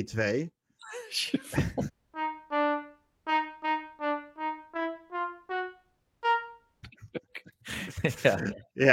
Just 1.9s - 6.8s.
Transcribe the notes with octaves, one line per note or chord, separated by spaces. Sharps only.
D#4
D4
D#4
D#4
D4
D#4
E4
F4
F#4
A#4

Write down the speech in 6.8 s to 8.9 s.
ja, ja.